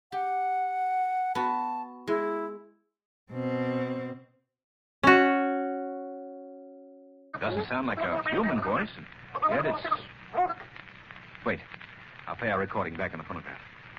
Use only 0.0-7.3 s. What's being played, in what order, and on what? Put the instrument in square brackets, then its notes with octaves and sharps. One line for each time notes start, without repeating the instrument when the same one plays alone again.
[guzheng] G4 [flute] F#5
[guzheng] B3 F#4 B5 [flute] A5
[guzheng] G#3 [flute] E4
[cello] B2 C4
[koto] C#4 F#4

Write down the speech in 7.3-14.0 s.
It Doesn't sound like a human voice, and yet it's. Wait, I'll play our recording back on the phonograph.